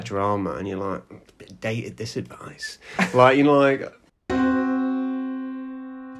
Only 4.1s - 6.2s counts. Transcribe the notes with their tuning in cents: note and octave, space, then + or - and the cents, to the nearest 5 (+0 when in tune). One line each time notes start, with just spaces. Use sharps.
C4 +0 F#4 +0 C5 -25